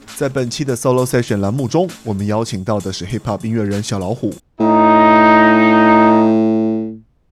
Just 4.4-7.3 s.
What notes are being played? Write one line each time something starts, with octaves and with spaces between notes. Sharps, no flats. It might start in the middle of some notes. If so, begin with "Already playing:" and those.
A2 D#4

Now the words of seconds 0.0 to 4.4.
在本期的 Solo Session 栏目中，我们邀请到的是 Hip Hop 音乐人小老虎。